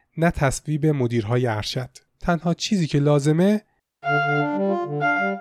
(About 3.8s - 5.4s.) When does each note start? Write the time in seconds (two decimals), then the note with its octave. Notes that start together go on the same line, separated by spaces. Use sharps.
4.04 D3 F5
4.20 D3
4.37 D4
4.53 G3
4.68 F4
4.85 D3
5.01 D4 F5
5.17 G3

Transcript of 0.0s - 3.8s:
نه تصویب مدیرهای ارشد. تنها چیزی که لازمه